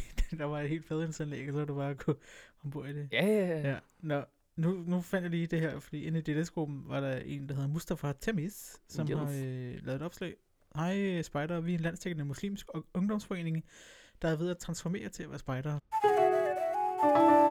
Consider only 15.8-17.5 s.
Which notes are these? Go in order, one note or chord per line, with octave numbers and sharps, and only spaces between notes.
A5
G#4 G#5
F#5
F#4 E5
E5
D5
D5
E5
G#5
D4 A5
G#5
E4
A5
D4